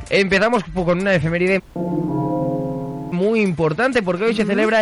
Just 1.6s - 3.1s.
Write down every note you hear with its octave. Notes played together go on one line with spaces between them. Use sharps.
F3
D#3
C#3
C4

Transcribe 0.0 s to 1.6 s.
empezamos con una efeméride